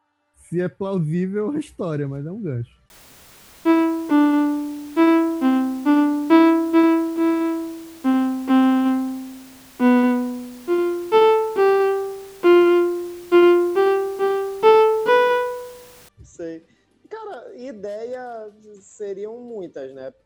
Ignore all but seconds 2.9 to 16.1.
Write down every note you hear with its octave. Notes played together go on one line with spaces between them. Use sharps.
E4
D4
E4
C4
D4
E4
E4
E4
C4
C4
B3
F4
A4
G4
F4
F4
G4
G4
A4
B4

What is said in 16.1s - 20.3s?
Sei. Cara, ideia seriam muitas, né?